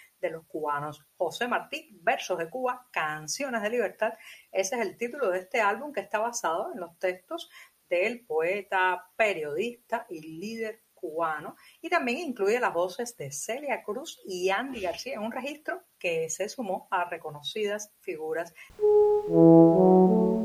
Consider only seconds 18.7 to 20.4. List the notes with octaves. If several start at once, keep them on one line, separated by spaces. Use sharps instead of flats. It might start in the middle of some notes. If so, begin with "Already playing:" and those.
G#4
E3
F#3
A3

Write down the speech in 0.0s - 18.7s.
de los cubanos, José Martí, Versos de Cuba, Canciones de Libertad. Ese es el título de este álbum que está basado en los textos del poeta, periodista y líder cubano. Y también incluye las voces de Celia Cruz y Andy García en un registro que se sumó a reconocidas figuras